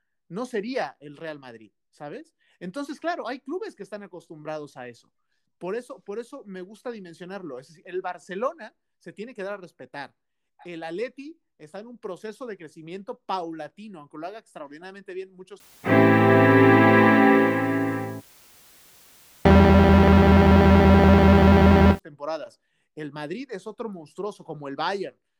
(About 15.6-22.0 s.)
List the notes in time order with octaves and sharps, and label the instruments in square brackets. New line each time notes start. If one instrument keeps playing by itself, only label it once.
[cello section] A2 E3 C4 C#4 E4 G4
[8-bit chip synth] E2 G3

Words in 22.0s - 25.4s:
temporadas. El Madrid es otro monstruoso como el Bayern.